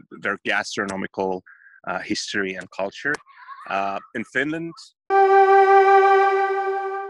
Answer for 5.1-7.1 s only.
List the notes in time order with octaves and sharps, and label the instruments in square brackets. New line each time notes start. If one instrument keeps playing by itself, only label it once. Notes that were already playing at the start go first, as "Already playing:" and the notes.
Already playing: [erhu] G4